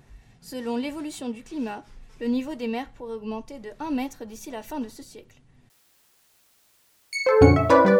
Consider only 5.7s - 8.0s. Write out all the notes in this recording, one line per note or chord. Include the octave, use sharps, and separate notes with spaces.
C#7
A4 C5
F2 A#2 D3 C#4 F#4 C#7
E5
C#4 E4 B4 C5 D5
G3 B4 D5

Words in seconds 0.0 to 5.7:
Selon l'évolution du climat, le niveau des mers pourrait augmenter de 1 mètre d'ici la fin de ce siècle,